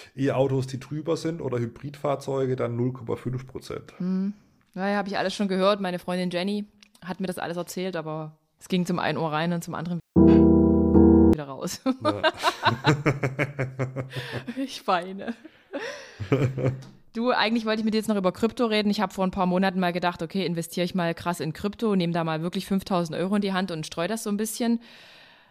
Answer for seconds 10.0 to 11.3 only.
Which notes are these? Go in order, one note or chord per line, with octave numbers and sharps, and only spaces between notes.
E2 E3 G3 A#3 E4
E2 E3 G3 A#3 E4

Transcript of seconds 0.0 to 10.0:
E-Autos, die drüber sind oder Hybridfahrzeuge dann 0,5%. Naja, habe ich alles schon gehört. Meine Freundin Jenny hat mir das alles erzählt, aber es ging zum einen Ohr rein und zum anderen